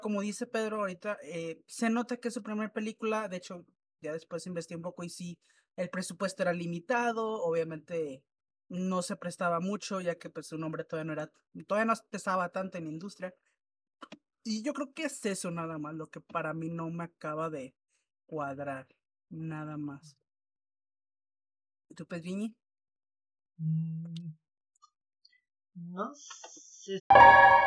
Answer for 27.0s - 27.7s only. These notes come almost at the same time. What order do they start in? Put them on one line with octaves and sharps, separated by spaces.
G5 C#5 A#5